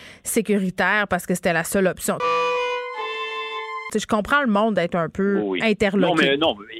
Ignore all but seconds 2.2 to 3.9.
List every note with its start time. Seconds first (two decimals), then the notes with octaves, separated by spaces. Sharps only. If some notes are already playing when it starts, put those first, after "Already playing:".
Already playing: B4 D6
2.55 C6
2.95 A4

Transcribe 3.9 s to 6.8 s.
Tu sais, je comprends le monde d'être un peu interloqué. Non, mais non,